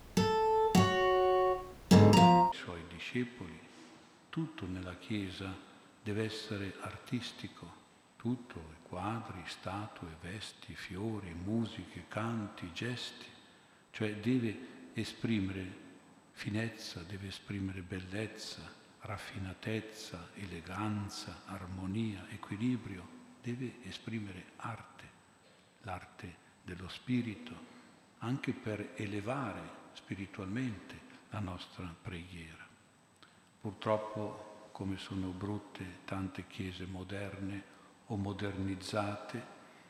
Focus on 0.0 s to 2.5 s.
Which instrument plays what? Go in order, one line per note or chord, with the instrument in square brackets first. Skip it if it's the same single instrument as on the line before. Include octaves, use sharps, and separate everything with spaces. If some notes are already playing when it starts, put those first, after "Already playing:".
[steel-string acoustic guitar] A4
F#4 C#5
G#2 B2 D3
F3 A#5